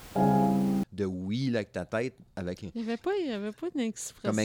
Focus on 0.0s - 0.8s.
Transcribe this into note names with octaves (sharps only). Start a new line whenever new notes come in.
C#3 G3 C4 E4 F5 G#5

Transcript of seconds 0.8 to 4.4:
de oui avec ta tête. avec Il n'y avait pas, il avait pas d'expression.